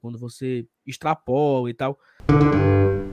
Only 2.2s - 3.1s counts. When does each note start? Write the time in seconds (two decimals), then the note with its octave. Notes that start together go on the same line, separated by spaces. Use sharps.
2.29 D3
2.41 D3
2.52 G2